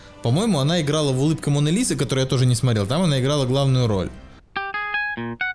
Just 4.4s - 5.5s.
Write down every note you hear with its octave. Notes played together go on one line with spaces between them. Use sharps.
G4
G#4
G#5
A#2
F#5